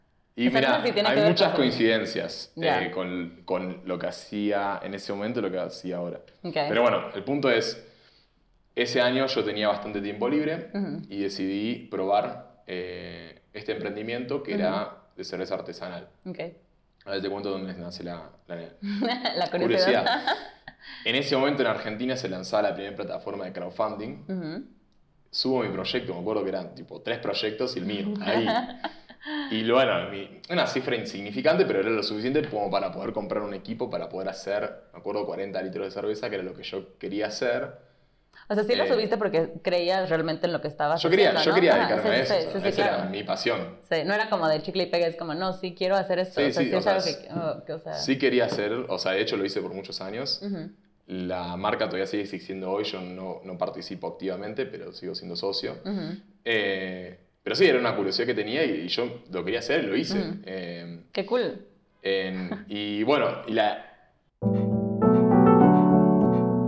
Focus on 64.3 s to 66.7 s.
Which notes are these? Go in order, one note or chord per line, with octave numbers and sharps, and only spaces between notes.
A2 G3 B4
A2 G3
B2 F#3 A3 A4
B2 F#3 A3 G4
A4
D3 F#3 A3 F#5
D3 F#3 A3
B2 F#3 A3
B2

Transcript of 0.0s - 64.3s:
Y mira, hay muchas coincidencias eh, con, con, lo que hacía en ese momento y lo que hacía ahora. Pero bueno, el punto es, ese año yo tenía bastante tiempo libre y decidí probar eh, este emprendimiento que era de cerveza artesanal. Okay. A ver, te cuento dónde nace la, la, curiosidad. En ese momento en Argentina se lanzaba la primera plataforma de crowdfunding. subo mi proyecto, me acuerdo que eran tipo tres proyectos y el mío, ahí. Y bueno, una cifra insignificante, pero era lo suficiente como para poder comprar un equipo, para poder hacer, me acuerdo, 40 litros de cerveza, que era lo que yo quería hacer. O sea, sí lo Eh, subiste porque creías realmente en lo que estabas Yo quería, haciendo, yo ¿no? quería Ajá, dedicarme a sí, eso, sí, o sea, sí, sí, esa claro. era mi pasión. Sí, no era como de chicle y pegue, es como, no, sí quiero hacer esto. Sí, o sea, sí, sí o sea, que, oh, que, o sea, Sí quería hacer, o sea, de hecho lo hice por muchos años. ujú. La marca todavía sigue existiendo hoy, yo no, no participo activamente, pero sigo siendo socio. Ujú. Eh, pero sí, era una curiosidad que tenía y, y yo lo quería hacer, lo hice. Eh, Qué cool. en- y bueno, y la,